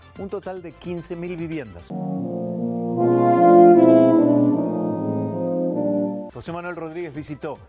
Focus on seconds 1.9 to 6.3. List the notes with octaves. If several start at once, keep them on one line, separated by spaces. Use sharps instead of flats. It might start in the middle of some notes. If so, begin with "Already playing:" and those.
Already playing: D#3 F#3 A#3 C#4
A#2 F3 A3
A#2 F3 A#3
B2 G#3 C#4 F4
F3 A3 D4
B2 G#3 C4 E4
B2 G#3 C#4 D4
A#2 F3 A3 C#4 D#4
A2 E3 G#3 C4
F3 G#3 C4
A#2 G3 A#3 D4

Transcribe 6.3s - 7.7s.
José Manuel Rodríguez visitó